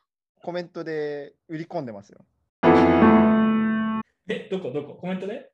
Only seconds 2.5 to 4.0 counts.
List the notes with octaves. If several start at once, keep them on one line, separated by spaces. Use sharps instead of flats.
F2 E3 B3 E4 A4
A3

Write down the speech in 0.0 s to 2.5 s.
コメントで売り込んでますよ。